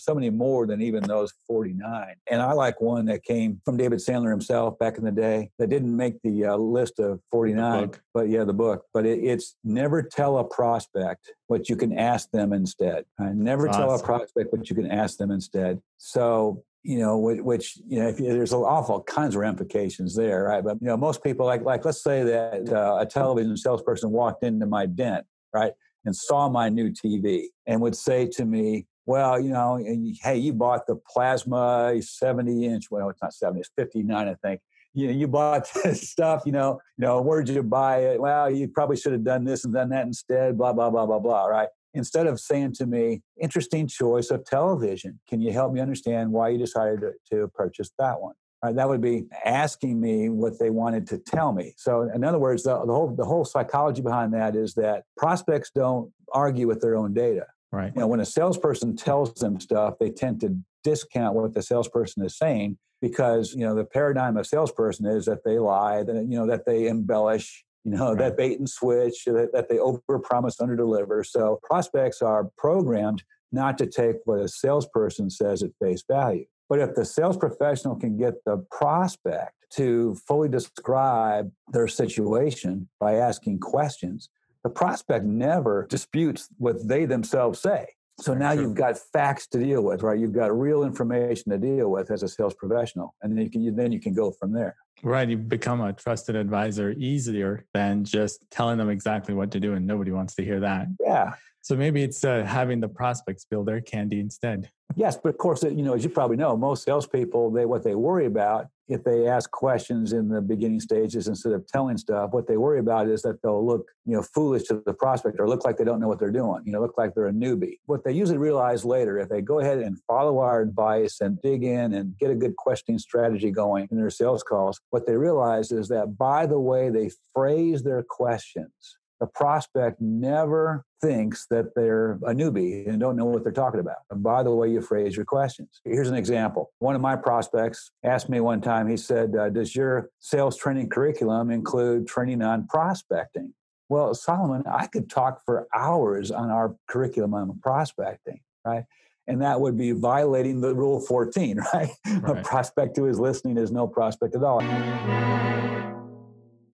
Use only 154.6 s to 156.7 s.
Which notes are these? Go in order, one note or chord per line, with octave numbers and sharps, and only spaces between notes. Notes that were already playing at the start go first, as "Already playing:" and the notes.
Already playing: B2 A#3 D4 F#4
A#2 G#3 B3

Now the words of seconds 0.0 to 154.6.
so many more than even those 49. And I like one that came from David Sandler himself back in the day that didn't make the uh, list of 49, but yeah, the book. But it, it's never tell a prospect what you can ask them instead. Uh, never That's tell a prospect what you can ask them instead. So you know, which, which you know, if you, there's awful kinds of ramifications there, right? But you know, most people like like let's say that uh, a television salesperson walked into my den, right, and saw my new TV and would say to me, "Well, you know, hey, you bought the plasma 70 inch. Well, it's not 70, it's 59, I think." You, you bought this stuff, you know, you know, where'd you buy it? Well, you probably should have done this and done that instead, blah, blah, blah, blah, blah, right? instead of saying to me, interesting choice of television. Can you help me understand why you decided to, to purchase that one? Right, that would be asking me what they wanted to tell me. So, in other words, the, the whole the whole psychology behind that is that prospects don't argue with their own data. Right. You know, when a salesperson tells them stuff, they tend to discount what the salesperson is saying because you know the paradigm of salesperson is that they lie, that you know that they embellish, you know Right. that bait and switch, that, that they overpromise, underdeliver. So prospects are programmed not to take what a salesperson says at face value. But if the sales professional can get the prospect to fully describe their situation by asking questions, the prospect never disputes what they themselves say. So now you've got facts to deal with, right? You've got real information to deal with as a sales professional, and then you can then you can go from there. Right. You become a trusted advisor easier than just telling them exactly what to do. And nobody wants to hear that. Yeah. So maybe it's uh, having the prospects build their candy instead. Yes, but of course, you know, as you probably know, most salespeople they what they worry about if they ask questions in the beginning stages instead of telling stuff, what they worry about is that they'll look, you know, foolish to the prospect or look like they don't know what they're doing, you know, look like they're a newbie. What they usually realize later, if they go ahead and follow our advice and dig in and get a good questioning strategy going in their sales calls, what they realize is that by the way they phrase their questions, the prospect never thinks that they're a newbie and don't know what they're talking about. And by the way you phrase your questions. Here's an example. One of my prospects asked me one time, he said, uh, Does your sales training curriculum include training on prospecting? Well, Solomon, I could talk for hours on our curriculum on prospecting, right? And that would be violating the rule 14, right? right. A prospect who is listening is no prospect at all.